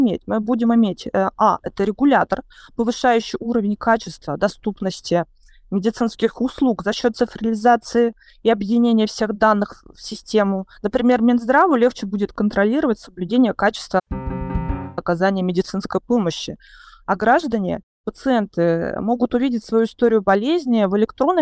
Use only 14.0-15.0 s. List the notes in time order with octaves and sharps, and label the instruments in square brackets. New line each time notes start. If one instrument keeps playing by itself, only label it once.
[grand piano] C3 [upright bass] G3
[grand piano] C3 [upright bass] F#3
[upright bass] F#3
[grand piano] C3 [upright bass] E3
[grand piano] F#2 [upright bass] C4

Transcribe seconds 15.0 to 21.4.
оказания медицинской помощи, а граждане пациенты могут увидеть свою историю болезни в электронной